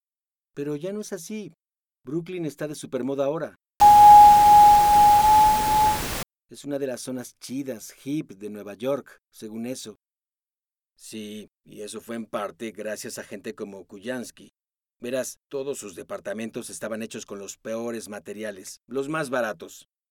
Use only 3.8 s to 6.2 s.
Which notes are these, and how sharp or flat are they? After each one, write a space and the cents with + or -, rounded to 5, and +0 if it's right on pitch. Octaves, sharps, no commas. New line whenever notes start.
G#5 +0
G#5 +45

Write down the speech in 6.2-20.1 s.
Es una de las zonas chidas, hip de Nueva York, según eso. Sí, y eso fue en parte gracias a gente como Kuyansky, Verás, todos sus departamentos estaban hechos con los peores materiales, los más baratos.